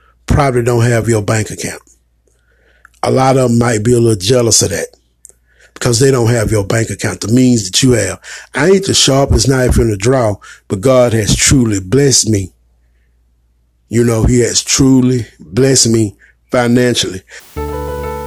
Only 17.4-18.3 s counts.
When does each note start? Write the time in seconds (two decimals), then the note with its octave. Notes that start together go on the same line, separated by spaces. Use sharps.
17.56 D2 A4
17.68 A4
17.73 B4
17.78 D2
17.88 B4
17.98 D2
18.03 A4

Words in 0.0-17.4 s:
probably don't have your bank account. A lot of them might be a little jealous of that because they don't have your bank account, the means that you have. I ain't the sharpest knife in the drawer, but God has truly blessed me. You know, he has truly blessed me financially,